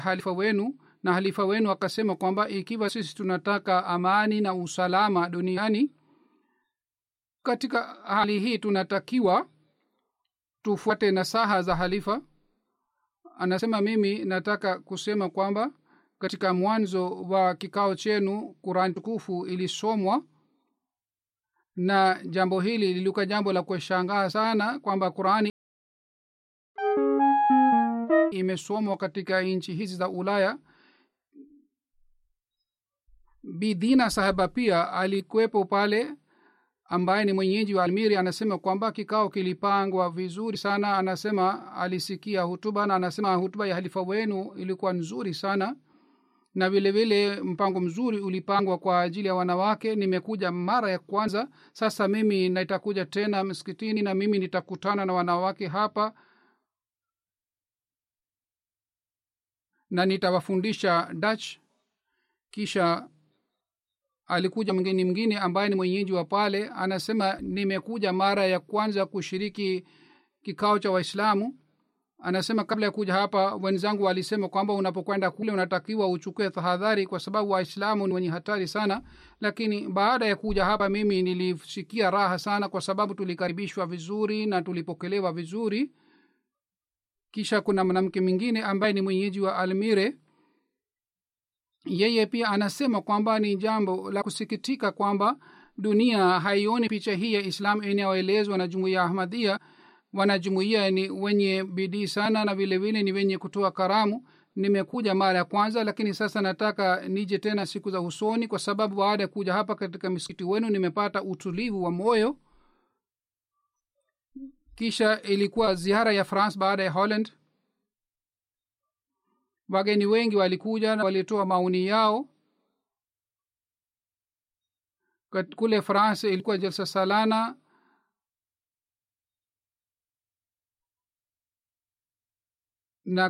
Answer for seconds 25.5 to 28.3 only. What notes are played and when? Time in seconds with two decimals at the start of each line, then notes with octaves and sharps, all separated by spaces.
26.78 G#4 G5
26.97 C#4
27.19 G#5
27.50 C4
27.72 A#3
28.09 E4 D#5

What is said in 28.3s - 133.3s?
imesomwa katika nchi hizi za ulaya bidhina sahaba pia alikuwepo pale ambaye ni mwenyeji wa almiri anasema kwamba kikao kilipangwa vizuri sana. Anasema alisikia hutuba na anasema hutuba ya halifa wenu ilikuwa nzuri sana. Na vile vile mpango mzuri ulipangwa kwa ajili ya wanawake. Nimekuja mara ya kwanza sasa mimi nitakuja tena msikitini na mimi nitakutana na wanawake hapa. Na nitawafundisha dach kisha alikuja mgeni mgine ambaye ni mwenyeji wa pale anasema nimekuja mara ya kwanza kushiriki kikao cha waislamu. Anasema kabla ya kuja hapa wenzangu walisema kwamba unapokwenda kule unatakiwa uchukue tahadhari kwa sababu waislamu ni wenye hatari sana. Lakini baada ya kuja hapa mimi nilisikia raha sana kwa sababu tulikaribishwa vizuri na tulipokelewa vizuri. Kisha kuna mwanamke mwingine ambaye ni mwenyeji wa almire yeye pia anasema kwamba ni jambo la kusikitika kwamba dunia haioni picha hii ya islam inayoelezwa na jumuiya ahmadia wanajumuia ni wenye bidii sana na vile vile ni wenye kutoa karamu. Nimekuja mara ya kwanza lakini sasa nataka nije tena siku za usoni kwa sababu baada ya kuja hapa katika misikiti wenu nimepata utulivu wa moyo. Kisha ilikuwa ziara ya france baada ya holland wageni wengi walikuja na walitoa maoni yao. Kule france ilikuwa jalsa salana. Na